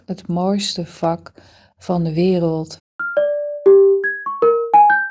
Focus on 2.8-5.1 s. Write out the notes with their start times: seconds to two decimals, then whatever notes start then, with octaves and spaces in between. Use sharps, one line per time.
3.00 F6
3.17 D5
3.66 G4
4.04 G#6
4.26 C#6
4.42 A#4
4.74 G#5
4.90 G6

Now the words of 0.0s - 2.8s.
het mooiste vak van de wereld.